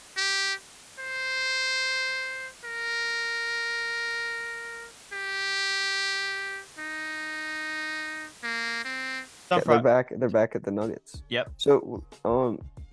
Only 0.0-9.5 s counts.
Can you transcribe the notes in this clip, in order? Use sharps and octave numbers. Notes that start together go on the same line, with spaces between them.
G4
C5
A#4
G4
D#4
A#3
C4